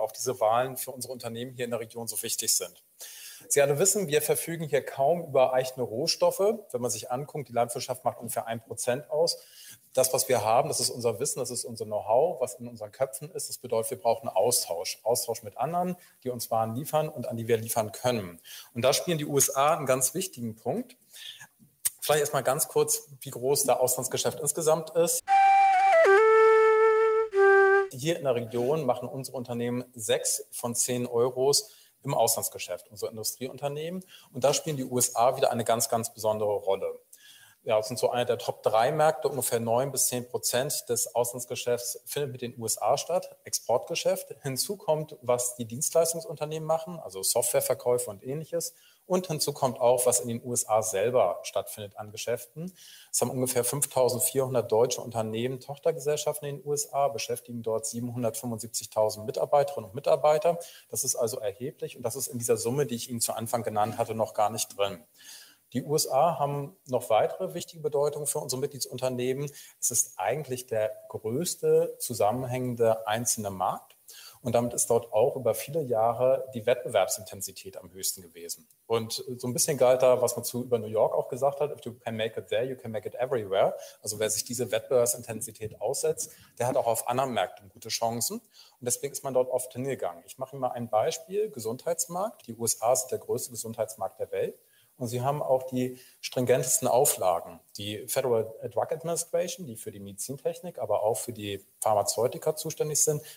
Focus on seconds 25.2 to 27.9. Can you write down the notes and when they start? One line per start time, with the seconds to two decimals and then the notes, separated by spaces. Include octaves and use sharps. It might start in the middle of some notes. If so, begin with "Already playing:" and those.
25.29 G5
25.74 F#5
25.80 G5
25.93 E5
26.05 G4
26.18 A4
27.33 G4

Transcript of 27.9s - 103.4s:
Hier in der Region machen unsere Unternehmen sechs von zehn Euros im Auslandsgeschäft, unsere Industrieunternehmen. Und da spielen die USA wieder eine ganz, ganz besondere Rolle. Ja, das sind so eine der Top drei Märkte, ungefähr neun bis zehn Prozent des Auslandsgeschäfts findet mit den USA statt, Exportgeschäft. Hinzu kommt, was die Dienstleistungsunternehmen machen, also Softwareverkäufe und ähnliches. Und hinzu kommt auch, was in den USA selber stattfindet an Geschäften. Es haben ungefähr 5.400 deutsche Unternehmen Tochtergesellschaften in den USA, beschäftigen dort 775.000 Mitarbeiterinnen und Mitarbeiter. Das ist also erheblich und das ist in dieser Summe, die ich Ihnen zu Anfang genannt hatte, noch gar nicht drin. Die USA haben noch weitere wichtige Bedeutung für unsere Mitgliedsunternehmen. Es ist eigentlich der größte zusammenhängende einzelne Markt. Und damit ist dort auch über viele Jahre die Wettbewerbsintensität am höchsten gewesen. Und so ein bisschen galt da, was man zu über New York auch gesagt hat, if you can make it there, you can make it everywhere. Also wer sich diese Wettbewerbsintensität aussetzt, der hat auch auf anderen Märkten gute Chancen. Und deswegen ist man dort oft hingegangen. Ich mache Ihnen mal ein Beispiel, Gesundheitsmarkt. Die USA sind der größte Gesundheitsmarkt der Welt. Und sie haben auch die stringentesten Auflagen. Die Federal Drug Administration, die für die Medizintechnik, aber auch für die Pharmazeutika zuständig sind,